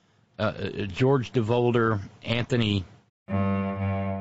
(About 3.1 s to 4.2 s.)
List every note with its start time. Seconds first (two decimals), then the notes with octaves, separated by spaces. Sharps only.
3.29 G2
3.79 G2